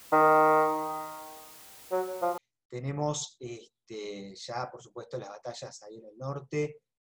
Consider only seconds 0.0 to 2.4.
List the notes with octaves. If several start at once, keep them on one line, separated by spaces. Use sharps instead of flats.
D#3
F#3
F3